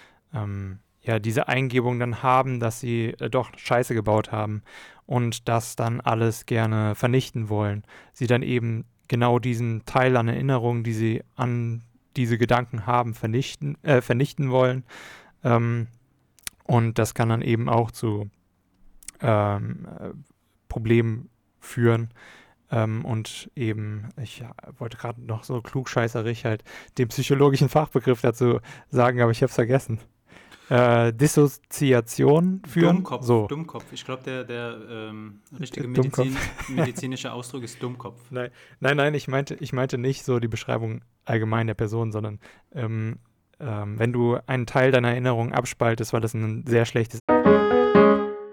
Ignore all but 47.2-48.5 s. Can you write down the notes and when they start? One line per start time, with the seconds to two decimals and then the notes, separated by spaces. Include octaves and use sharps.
47.29 B3 D#4
47.45 G#3 C#4 G#4
47.71 B3
47.95 G#3 C#4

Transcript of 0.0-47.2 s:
ähm, ja, diese Eingebung dann haben, dass sie äh, doch Scheiße gebaut haben und das dann alles gerne vernichten wollen, sie dann eben genau diesen Teil an Erinnerungen, die sie an diese Gedanken haben, vernichten, äh, vernichten wollen. Ähm, und das kann dann eben auch zu ähm, äh, Problemen führen. Ähm, und eben, ich ja, wollte gerade noch so klugscheißerig halt den psychologischen Fachbegriff dazu sagen, aber ich habe es vergessen. Äh, Dissoziation führen. Dummkopf, so. Dummkopf. Ich glaube, der, der ähm, richtige Medizin, medizinische Ausdruck ist Dummkopf. Nein, nein, nein, ich meinte, ich meinte nicht so die Beschreibung allgemein der Person, sondern ähm, ähm, wenn du einen Teil deiner Erinnerung abspaltest, weil das ein sehr schlechtes